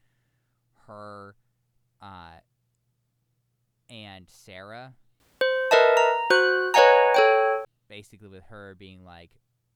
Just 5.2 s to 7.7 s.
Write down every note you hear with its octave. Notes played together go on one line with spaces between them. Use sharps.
C5
A#4 B4 D#5 E5 A5
A#5
F#4 C5 F#6
B4 C#5 D#5 F#5 G#5 A#5
A4 C#5 G5